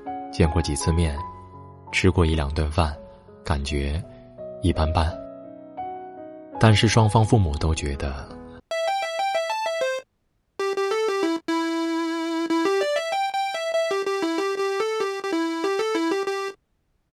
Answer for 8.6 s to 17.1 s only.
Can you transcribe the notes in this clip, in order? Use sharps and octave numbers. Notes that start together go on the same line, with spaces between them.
E5
G5
E5
G5
E5
A5
E5
C5
G4
G4
A4
G4
E4
E4
E4
G4
D5
E5
G5
G5
E5
E5
G4
G4
E4
G4
G4
A4
G4
G4
E4
G4
A4
E4
G4
G4